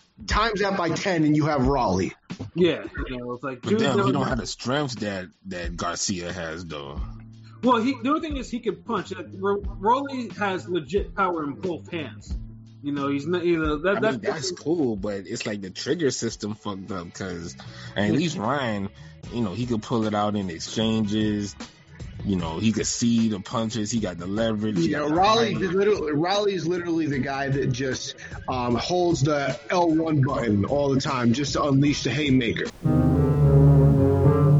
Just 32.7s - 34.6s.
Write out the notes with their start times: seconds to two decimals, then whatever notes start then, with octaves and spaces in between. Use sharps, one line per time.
32.83 E2 C3 D#3
33.12 D3
33.40 D2 C#3
33.96 F#2 C#3
34.24 D3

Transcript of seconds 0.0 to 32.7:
Times that by ten, and you have Rolly. Yeah, you know, it's like but damn, he don't have the strength that that Garcia has though. Well, he the only thing is he can punch. Ro- Rolly has legit power in both hands. You know, he's not. You know, that, I that's, mean, that's cool, but it's like the trigger system fucked up because at least Ryan, you know, he could pull it out in exchanges. You know, he could see the punches. He got the leverage. he Yeah, got the Rolly is literally Rolly is literally the guy that just um, holds the L1 button all the time just to unleash the haymaker.